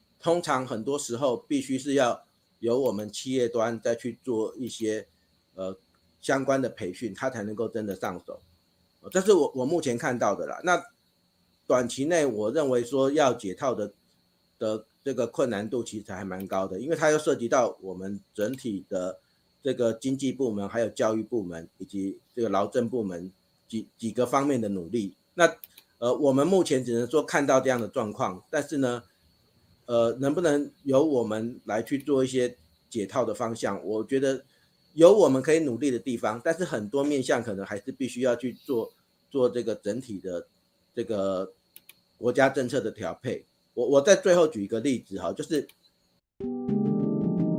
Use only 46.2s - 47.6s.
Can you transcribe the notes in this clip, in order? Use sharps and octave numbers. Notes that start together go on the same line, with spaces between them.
B3 G4
C#3 G#3 A#3 D4 G4
D3 E3 G#3 D4 A4
C#4 E4
F3 F#3
E3 C4 D#4